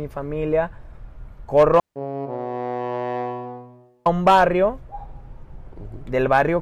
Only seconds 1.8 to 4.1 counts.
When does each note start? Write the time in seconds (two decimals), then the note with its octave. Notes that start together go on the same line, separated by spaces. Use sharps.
1.96 C#3
2.28 B2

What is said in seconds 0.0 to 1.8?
mi familia, corro